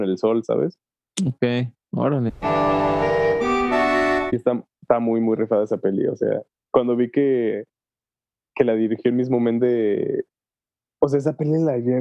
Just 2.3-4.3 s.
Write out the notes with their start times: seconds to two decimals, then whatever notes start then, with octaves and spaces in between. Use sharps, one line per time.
2.42 G2 D3 E3 D4
2.99 A#4
3.41 B3 G4 D6
3.71 D4 F#4 E5 A5